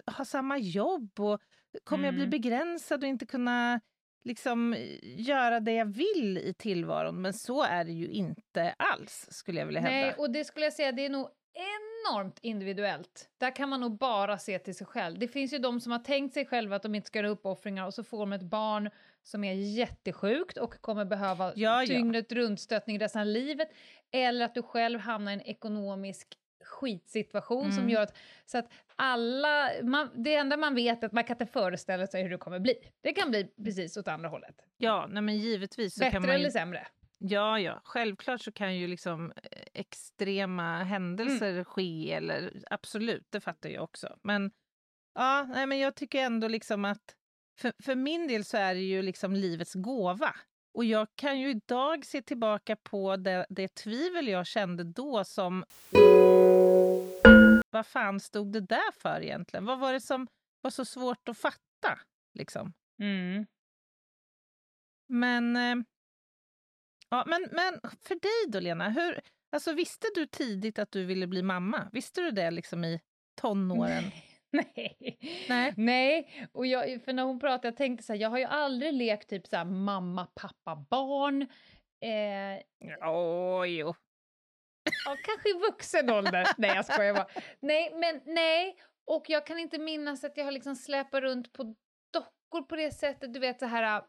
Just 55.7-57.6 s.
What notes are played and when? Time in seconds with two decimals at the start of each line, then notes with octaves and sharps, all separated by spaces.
55.95 F#3 G#4 B4
57.25 A3 E4 C5